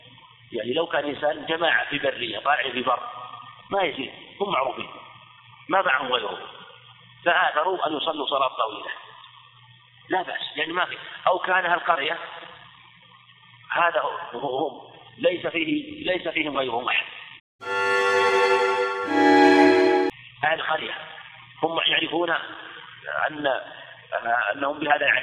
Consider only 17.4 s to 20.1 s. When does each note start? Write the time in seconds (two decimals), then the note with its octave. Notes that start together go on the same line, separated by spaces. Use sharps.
17.65 G4 B4 F5 A5 C#6
19.07 D4 E4 F#4 A#4 G#5